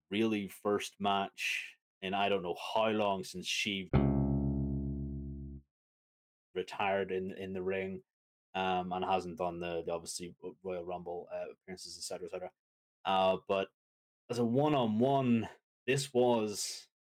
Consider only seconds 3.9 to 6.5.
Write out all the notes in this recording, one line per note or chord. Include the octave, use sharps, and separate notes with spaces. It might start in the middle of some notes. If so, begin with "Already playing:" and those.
C#2 C3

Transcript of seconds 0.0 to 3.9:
really first match, and I don't know how long since she